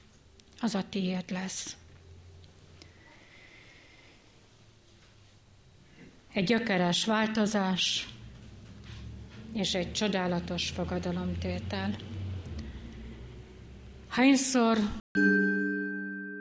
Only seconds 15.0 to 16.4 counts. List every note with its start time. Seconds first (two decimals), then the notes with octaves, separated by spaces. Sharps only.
15.15 G3 D4 G#4 G6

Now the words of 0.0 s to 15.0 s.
az a tiéd lesz. Egy gyökeres változás és egy csodálatos fogadalomtétel. Hányszor